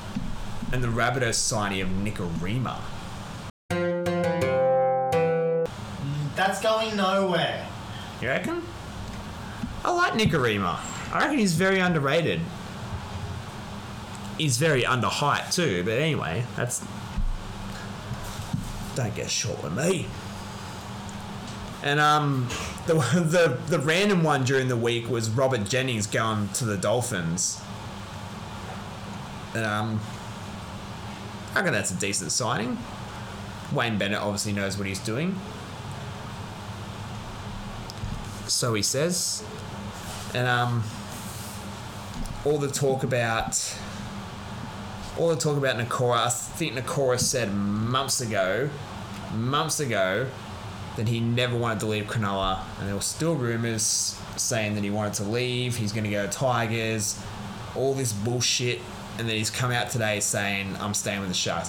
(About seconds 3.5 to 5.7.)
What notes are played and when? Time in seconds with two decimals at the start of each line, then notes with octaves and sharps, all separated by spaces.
3.70 F3
4.06 F3
4.24 E3
4.41 C3
5.12 E3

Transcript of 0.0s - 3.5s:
and the Rabbitohs signing of Nikorima.